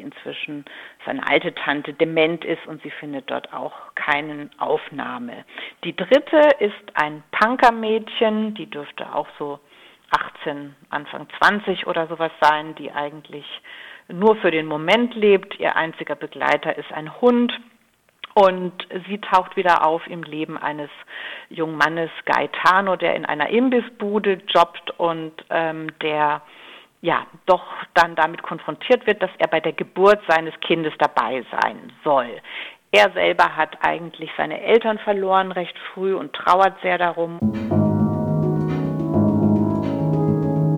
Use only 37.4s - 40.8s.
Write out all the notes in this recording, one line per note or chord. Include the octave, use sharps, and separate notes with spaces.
A2 G#3
B3
G#2 D#3
F#4
A2 G#3
B3
D#3
F#4
A3
C#4
F#3
E4
G#2 A3
C#4
G#2 F#3
E4
A3
C#4
D#3
G#4
A2 A3
C#4
D#3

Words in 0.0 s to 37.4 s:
inzwischen seine alte Tante dement ist und sie findet dort auch keinen Aufnahme. Die dritte ist ein Punkermädchen, die dürfte auch so 18, Anfang 20 oder sowas sein, die eigentlich nur für den Moment lebt. Ihr einziger Begleiter ist ein Hund. Und sie taucht wieder auf im Leben eines jungen Mannes, Gaetano, der in einer Imbissbude jobbt und ähm, der ja doch dann damit konfrontiert wird, dass er bei der Geburt seines Kindes dabei sein soll. Er selber hat eigentlich seine Eltern verloren recht früh und trauert sehr darum